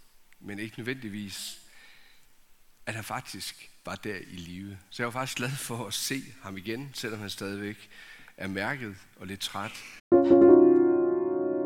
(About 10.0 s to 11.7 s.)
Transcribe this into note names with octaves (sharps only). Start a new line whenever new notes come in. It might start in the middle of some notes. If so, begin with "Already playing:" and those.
C#4 F4
C#4 F4
F4
D#4 F#4